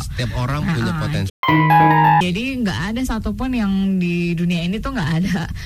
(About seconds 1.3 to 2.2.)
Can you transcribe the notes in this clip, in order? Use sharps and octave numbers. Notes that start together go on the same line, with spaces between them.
C6
D#3 B5
G#5
D#3
A#5
A5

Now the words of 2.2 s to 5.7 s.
Jadi nggak ada satupun yang di dunia ini tuh nggak ada.